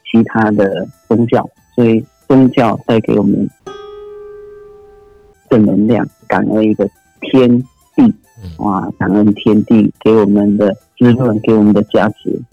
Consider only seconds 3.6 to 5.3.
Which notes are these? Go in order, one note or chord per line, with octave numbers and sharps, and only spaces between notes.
G4 G#4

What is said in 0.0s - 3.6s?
其他的宗教，所以宗教带给我们